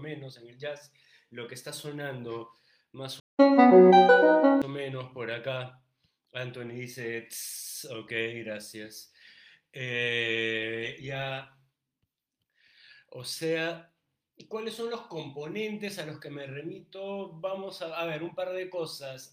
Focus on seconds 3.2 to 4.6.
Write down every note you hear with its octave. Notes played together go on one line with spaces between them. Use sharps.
C#4
B3
F#3
G5
B4
D#4
C#4